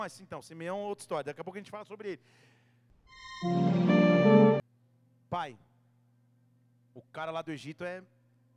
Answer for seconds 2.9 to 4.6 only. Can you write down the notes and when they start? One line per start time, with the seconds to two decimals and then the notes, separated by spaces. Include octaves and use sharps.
3.05 C6 A#6
3.43 C#3 F3 G3 A#3 F4
3.87 D4 D5
4.24 G#3 A4